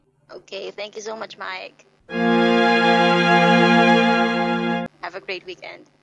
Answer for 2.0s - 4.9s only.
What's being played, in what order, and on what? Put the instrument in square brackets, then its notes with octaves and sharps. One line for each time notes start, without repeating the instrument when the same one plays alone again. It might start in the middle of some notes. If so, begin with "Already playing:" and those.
[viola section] F3 A#3 F5 G#5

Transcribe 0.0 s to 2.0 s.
Okay, thank you so much, Mike.